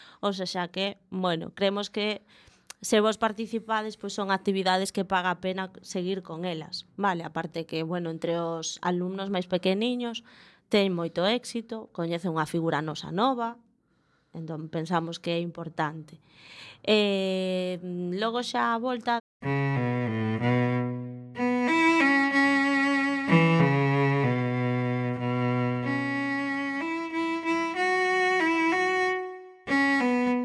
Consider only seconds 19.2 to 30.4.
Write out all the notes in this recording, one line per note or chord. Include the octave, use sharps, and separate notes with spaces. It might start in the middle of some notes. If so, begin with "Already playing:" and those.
C#3
B2
A2
B2
B3
E4
C#4
C#4
E3
C#3
B2
B2
C#4
E4
E4
E4
F#4
E4
F#4
C#4
B3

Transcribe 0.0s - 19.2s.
ou xa, xa que, bueno, creemos que se vos participades, pois son actividades que paga a pena seguir con elas. Vale, aparte que, bueno, entre os alumnos máis pequeniños ten moito éxito, coñece unha figura nosa nova, entón pensamos que é importante. E, mm, logo xa a volta